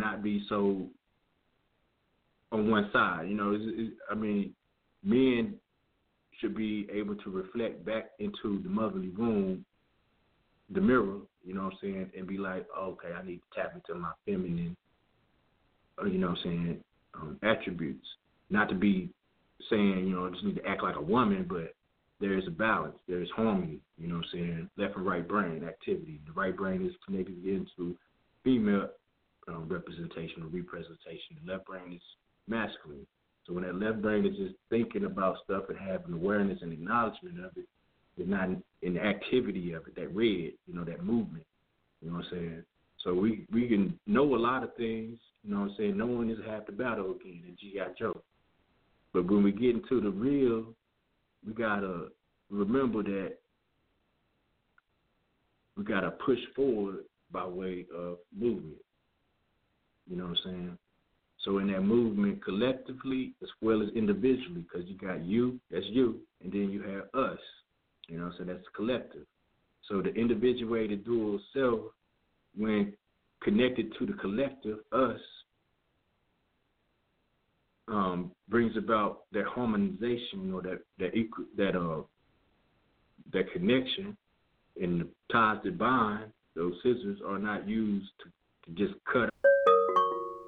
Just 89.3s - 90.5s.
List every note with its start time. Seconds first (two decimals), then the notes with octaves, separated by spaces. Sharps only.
89.44 C#5
89.66 A#4 D#6
89.89 F#4
89.96 C#6
90.11 F4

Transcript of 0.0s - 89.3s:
not be so on one side. You know, it's, it's, I mean, men should be able to reflect back into the motherly womb, the mirror, you know what I'm saying, and be like, okay, I need to tap into my feminine uh, you know what I'm saying, um, attributes. Not to be saying, you know, I just need to act like a woman, but there is a balance. There is harmony, you know what I'm saying? Left and right brain activity. The right brain is connected into female um, representation or representation. The left brain is masculine. So when that left brain is just thinking about stuff and having awareness and acknowledgement of it, it's not in the activity of it, that red, you know, that movement. You know what I'm saying? So we we can know a lot of things, you know what I'm saying? No one is half the battle again in G.I. Joe. But when we get into the real, we gotta remember that we gotta push forward by way of movement. You know what I'm saying? So in that movement, collectively as well as individually, because you got you, that's you, and then you have us. You know, so that's collective. So the individuated dual self when connected to the collective, us, um, brings about that harmonization or that that equal, that uh that connection and the ties that bind those scissors are not used to, to just cut